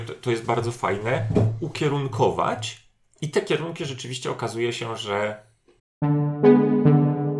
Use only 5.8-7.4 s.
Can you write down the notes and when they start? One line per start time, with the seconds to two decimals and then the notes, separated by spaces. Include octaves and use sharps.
6.02 D3
6.43 G#3 B3
6.85 D3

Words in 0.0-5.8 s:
to, jest bardzo fajne, ukierunkować. I te kierunki rzeczywiście okazuje się, że,